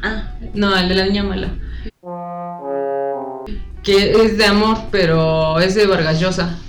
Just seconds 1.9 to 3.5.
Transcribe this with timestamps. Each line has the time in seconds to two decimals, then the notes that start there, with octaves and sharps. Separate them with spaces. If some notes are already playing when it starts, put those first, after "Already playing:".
2.05 F3
2.61 C#3
3.15 C3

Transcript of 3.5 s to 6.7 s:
Que es de amor, pero es de Vargas Llosa.